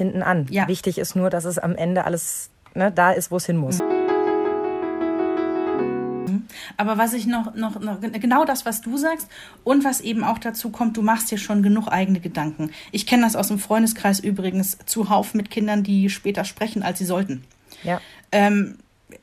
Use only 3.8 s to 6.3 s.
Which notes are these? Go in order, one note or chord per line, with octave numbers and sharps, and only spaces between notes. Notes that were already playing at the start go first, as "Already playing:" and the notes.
Already playing: G#3 E4 F#4 G#4
F#4
E4 G#4
E4 G#4
E4 G#4
F#4
E4
E4
F#4
E4
F#4
G#4
C#3 G#3 B3 F#4